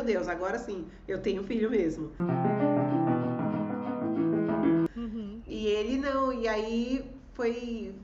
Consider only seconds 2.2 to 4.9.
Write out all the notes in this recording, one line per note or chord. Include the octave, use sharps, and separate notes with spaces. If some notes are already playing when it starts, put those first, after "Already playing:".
Already playing: F3
C3
G#3
D4
C3
E3
B2
B2
G#2
G#2
B3
B3
A2
E3
G#3
D2
E3